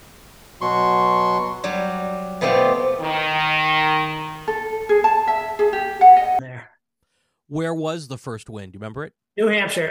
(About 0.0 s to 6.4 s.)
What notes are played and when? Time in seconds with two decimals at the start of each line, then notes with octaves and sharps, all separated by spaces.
0.61 B2 F#3 C6 C#6
1.64 F#3 G3
2.41 B2 A3 B3 C4 F4 G4
3.00 D#3
4.48 A4
4.89 G#4
5.04 A5
5.27 E5
5.59 G#4
5.73 G4
6.01 F#5
6.17 D#5